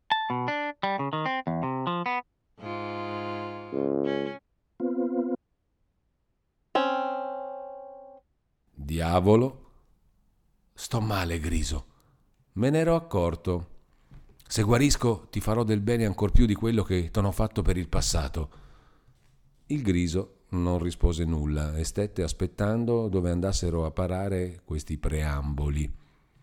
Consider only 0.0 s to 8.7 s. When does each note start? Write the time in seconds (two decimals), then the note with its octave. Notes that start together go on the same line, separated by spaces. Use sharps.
0.12 A5
0.30 B2
0.48 D4
0.83 G3
0.99 C#3
1.13 D#3
1.26 C4
1.47 E2
1.63 C3
1.87 F3
2.06 B3
2.60 G#2 F4
3.72 C#2
4.05 C#4
4.80 B3 C4 F4
6.75 C4 C#4